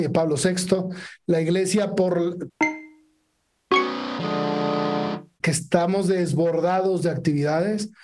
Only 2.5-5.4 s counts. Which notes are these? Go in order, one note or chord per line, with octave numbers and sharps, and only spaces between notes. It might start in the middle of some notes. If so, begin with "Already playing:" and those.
D#4 C7
B3 C#4 F#4 C#6 C#7
D3 F3 G#3